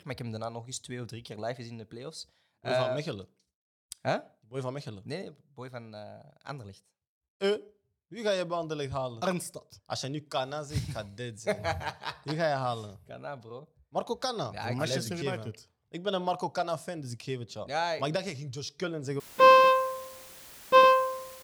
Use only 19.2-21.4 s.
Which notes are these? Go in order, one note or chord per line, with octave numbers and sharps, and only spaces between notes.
C5
C5